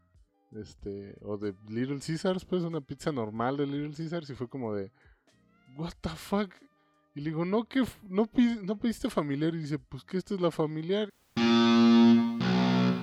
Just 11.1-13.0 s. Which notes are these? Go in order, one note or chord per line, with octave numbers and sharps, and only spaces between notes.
A#2
B1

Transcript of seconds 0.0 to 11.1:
Este, o de Little Caesars, pues una pizza normal de Little Caesars. Y fue como de, ¿What the fuck? Y le digo, no, que no, no pediste familiar. Y dice, pues que esta es la familiar.